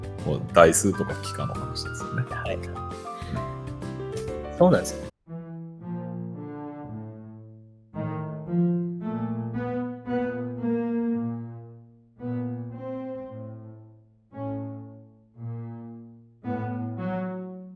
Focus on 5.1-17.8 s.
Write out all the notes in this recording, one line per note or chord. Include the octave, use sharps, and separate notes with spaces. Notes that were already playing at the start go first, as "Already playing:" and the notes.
E3
A#2 F3
D3
A2
A2 D#3
F3
A#2 A3
B3
A#2 B3
A#3
A#2
A#2 B3
C4
A2
A2 C#4
A#2
A2 B3
F#3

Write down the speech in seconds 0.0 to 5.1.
もう代数とか幾何の話ですよね。はい。そうなんですよね。